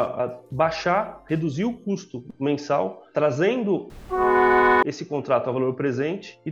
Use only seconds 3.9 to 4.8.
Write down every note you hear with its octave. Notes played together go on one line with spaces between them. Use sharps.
G#3 B3 F#4